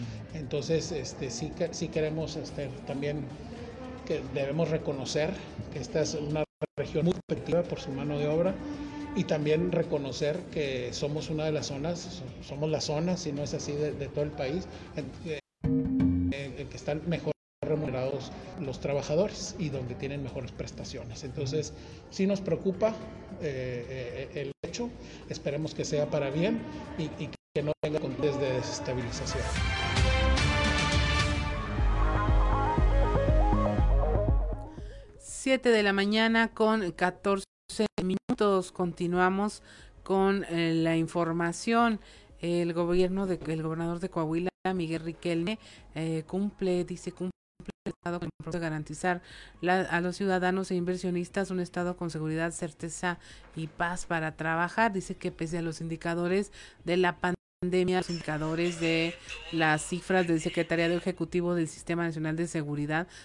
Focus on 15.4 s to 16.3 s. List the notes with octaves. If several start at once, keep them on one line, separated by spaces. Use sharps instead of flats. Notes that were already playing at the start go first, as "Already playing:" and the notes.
D#3 C4
C4
F2